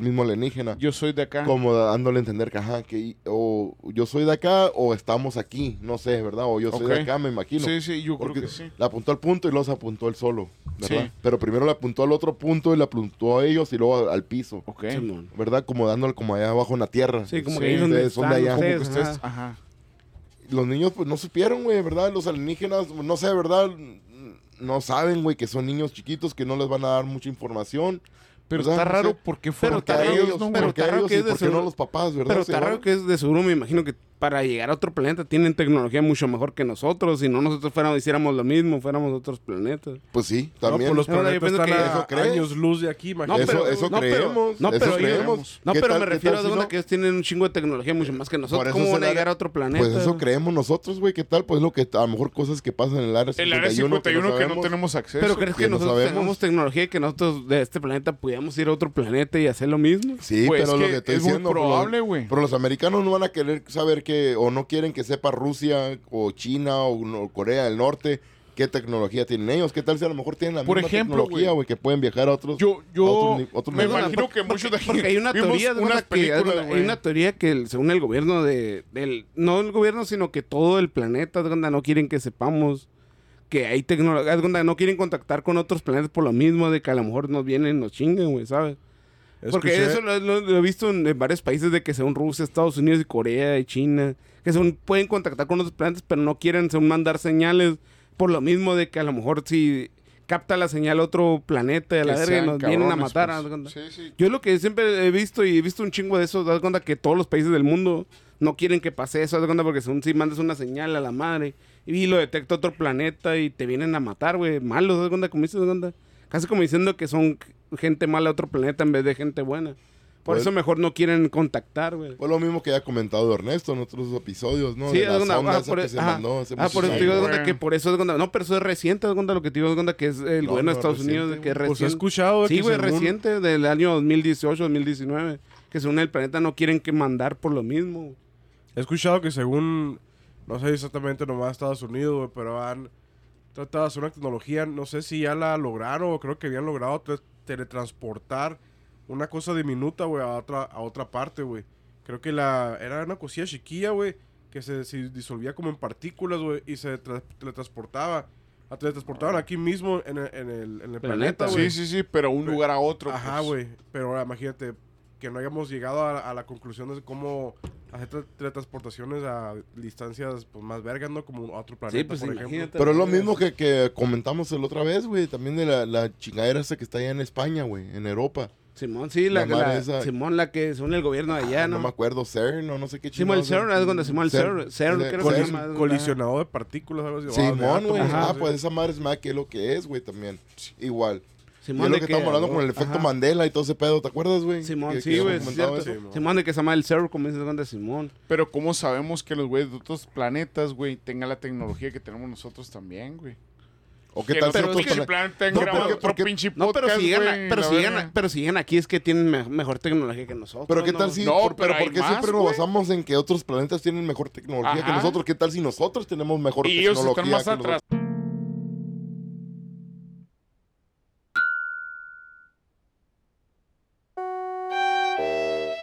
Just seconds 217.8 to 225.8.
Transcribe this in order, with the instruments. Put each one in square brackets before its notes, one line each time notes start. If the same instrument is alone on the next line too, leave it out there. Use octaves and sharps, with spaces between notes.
[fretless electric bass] C#3 F3 A3 A#3
[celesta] F6 F#6
[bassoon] F#4
[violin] G5
[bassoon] D#2 [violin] E5